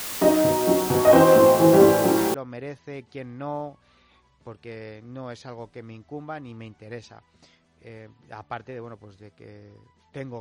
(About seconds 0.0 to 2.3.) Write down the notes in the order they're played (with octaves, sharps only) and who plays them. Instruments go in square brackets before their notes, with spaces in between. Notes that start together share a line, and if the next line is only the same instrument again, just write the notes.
[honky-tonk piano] F#3 D#4 D#5
B2
F#3
B2
D#5
E3 C4 C5
A2
E3
G3 G4
A2
F#3